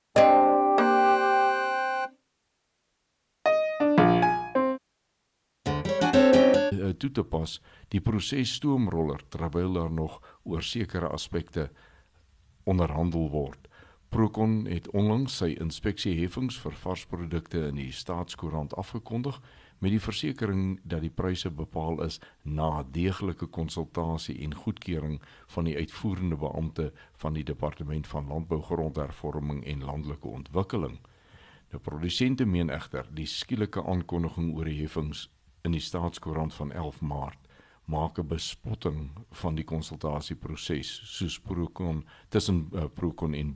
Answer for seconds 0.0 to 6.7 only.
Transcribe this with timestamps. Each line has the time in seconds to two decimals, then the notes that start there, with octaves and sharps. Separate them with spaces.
0.16 G#3 C4 D4 G4 D#5
0.78 A#3 C5 G5 F#6
3.46 D#5
3.80 D4
3.98 A#1
4.22 G#5
4.55 C4
5.66 D2 D3
5.85 G3 C#5
6.01 D4 F#4 F#5 G#5
6.13 C4 D4 G4 A4 C5 C#5
6.33 F#3 C4 C#4 D#4 G4 C5
6.54 D4 C#5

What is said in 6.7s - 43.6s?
uh, toe te pas die proses stoomroller terwyl daar nog oor sekere aspekte onderhandel word. Procon het onlangs sy inspeksieheffings vir varsprodukte in die staatskoerant afgekondig met die versekering dat die pryse bepaal is na deeglike konsultasie en goedkeuring van die uitvoerende beampte van die departement van landbougrondhervorming en landelike ontwikkeling. Nou produsente meen egter die skielike aankondiging oor die heffings in die staatskoerant van 11 Maart maak 'n bespotting van die konsultasieproses soos Procon tussen uh, Procon en